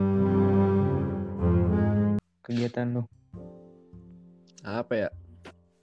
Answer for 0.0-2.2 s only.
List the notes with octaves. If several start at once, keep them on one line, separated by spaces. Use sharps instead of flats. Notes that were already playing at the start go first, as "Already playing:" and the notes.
Already playing: G2 G3
F2 C3
F2 C#3
F2 G#2 F3
G#2 G#3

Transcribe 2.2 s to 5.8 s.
kegiatan lu? Apa ya